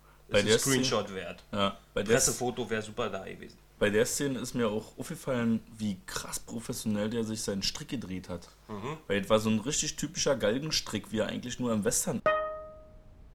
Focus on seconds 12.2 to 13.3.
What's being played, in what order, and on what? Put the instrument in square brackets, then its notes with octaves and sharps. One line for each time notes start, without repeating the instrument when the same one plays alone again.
[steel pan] D#5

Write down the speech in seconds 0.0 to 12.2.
Bei Ist der ein Screenshot Szene- wert. Ja, bei der Pressefoto wäre super da gewesen. Bei der Szene ist mir auch aufgefallen, wie krass professionell der sich seinen Strick gedreht hat. Mhm. Weil es war so ein richtig typischer Galgenstrick, wie er eigentlich nur im Western